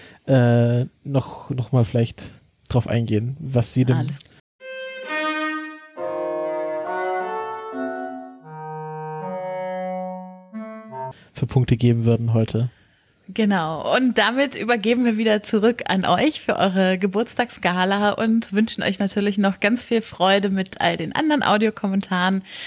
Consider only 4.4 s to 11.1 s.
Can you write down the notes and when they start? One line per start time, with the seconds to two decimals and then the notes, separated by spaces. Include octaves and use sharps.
4.62 C5
5.05 D#4
5.97 D#3 F4 C5
6.85 F#3 F5 C#6
7.23 A4
7.72 C4 F#4 E5
8.42 D#3
9.22 F#3
10.53 A3
10.90 C3